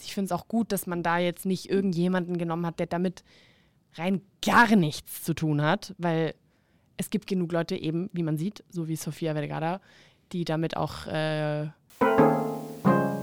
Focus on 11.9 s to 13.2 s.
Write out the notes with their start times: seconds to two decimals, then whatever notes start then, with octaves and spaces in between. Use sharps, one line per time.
12.01 A3 C4 A#4 B4
12.18 D#3 A#3 C4 C#4 G#4 A4
12.85 C#3 F3 G3 G#3 C#4 C5